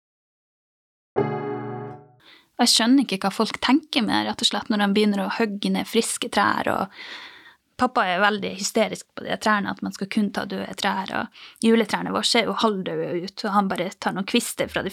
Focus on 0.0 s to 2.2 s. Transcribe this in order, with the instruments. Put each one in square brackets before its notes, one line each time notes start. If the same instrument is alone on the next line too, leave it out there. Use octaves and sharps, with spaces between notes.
[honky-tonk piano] B2 D3 A3 G#4